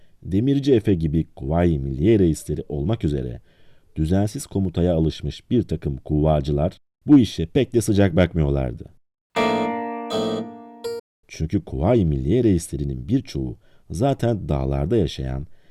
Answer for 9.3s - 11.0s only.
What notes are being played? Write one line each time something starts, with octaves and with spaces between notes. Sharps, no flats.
A#1 A2 A3 A#3 D4 D#4
A#1 A2 A3 D#4
A#4